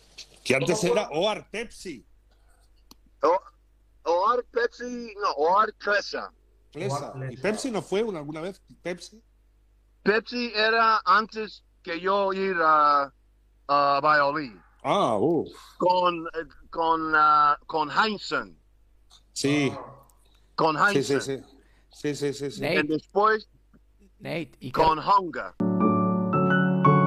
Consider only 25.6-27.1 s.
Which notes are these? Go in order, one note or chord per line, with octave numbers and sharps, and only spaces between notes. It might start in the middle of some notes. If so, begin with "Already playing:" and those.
Already playing: A2 F#3 A3 D4
A2 F#3 A3 D4 D6
D3 F#3 C#4 E6
F#6
D3 F#3 C#4 C#6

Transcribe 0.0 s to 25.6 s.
Que antes era OAR Pepsi. O, Oar Pepsi, no, Oar Cresa. Clesa. Clesa. ¿Y Pepsi no fue una- alguna vez? Pepsi. Pepsi era antes que yo ir a, a Valladolid Ah, uh. con, con, ah, con Heinzen. Sí, Ah, Con Heinzen. sí, sí. Sí, sí, sí, sí. Y después Nate, ¿y qué, con Honga.